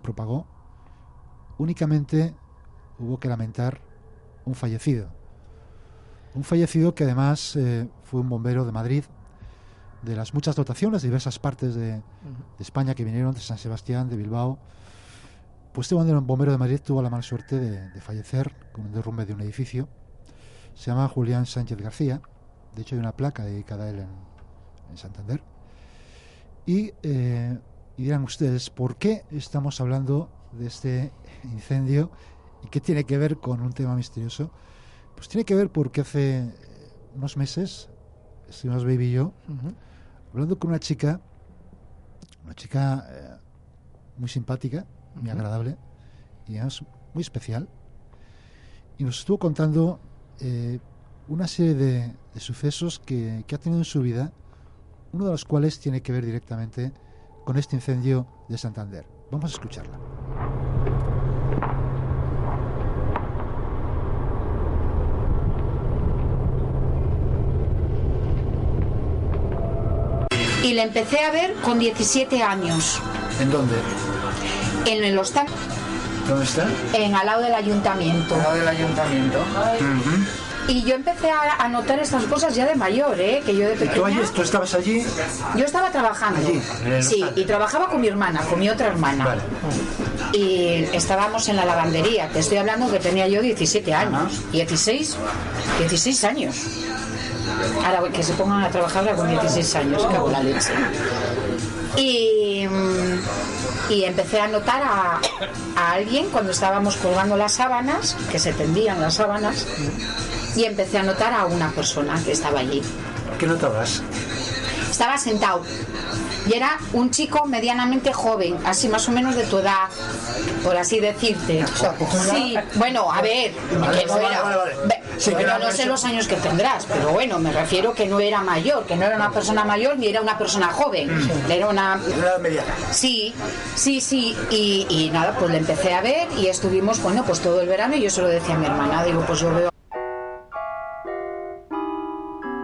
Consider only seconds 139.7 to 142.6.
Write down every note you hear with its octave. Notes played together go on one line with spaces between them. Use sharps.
F#4 B4 D#5 F#5 G5 A5
E5 F5 G#5 C#6 D6 F6
F4 G4 B4 D#5 F5 F#5
D#4 E4 G4 G#5 B5 D#6
B3 C#4 G4 B5 E6 G#6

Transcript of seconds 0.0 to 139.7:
propagó, únicamente hubo que lamentar un fallecido. Un fallecido que además eh, fue un bombero de Madrid, de las muchas dotaciones de diversas partes de, de España que vinieron, de San Sebastián, de Bilbao. Pues este bombero de Madrid tuvo la mala suerte de, de fallecer con un derrumbe de un edificio. se llama Julián Sánchez García. De hecho, hay una placa dedicada a él en, en Santander. Y, eh, y dirán ustedes, ¿por qué estamos hablando de este incendio y qué tiene que ver con un tema misterioso? Pues tiene que ver porque hace eh, unos meses estuvimos Baby y yo hablando con una chica, una chica eh, muy simpática, muy agradable y además muy especial. Y nos estuvo contando eh, una serie de, de sucesos que, que ha tenido en su vida, uno de los cuales tiene que ver directamente con este incendio de Santander. Vamos a escucharla. Y le empecé a ver con 17 años ¿En dónde? en el hostal, ¿Dónde está? en al lado del ayuntamiento. del ayuntamiento. Y yo empecé a, notar estas cosas ya de mayor, ¿eh? que yo de ¿Tú, pequeña. allí, tú estabas allí? Yo estaba trabajando. Allí, sí, y trabajaba con mi hermana, con mi otra hermana. Vale. Y estábamos en la lavandería. Te estoy hablando que tenía yo 17 años. 16, 16 años. Ahora que se pongan a trabajar ahora con 16 años, cago en la leche. Y, mm, y empecé a notar a, a alguien cuando estábamos colgando las sábanas, que se tendían las sábanas, y empecé a notar a una persona que estaba allí. ¿Qué notabas? Estaba sentado y era un chico medianamente joven, así más o menos de tu edad, por así decirte. sea, Sí, bueno, a ver, que no vale, era. Sí, bueno, no sé los años que tendrás, pero bueno, me refiero que no era mayor, que no era una persona mayor ni era una persona joven, era una Era mediana. Sí, sí, sí. Y, y nada, pues le empecé a ver y estuvimos, bueno, pues todo el verano y yo se lo decía a mi hermana, digo, pues yo veo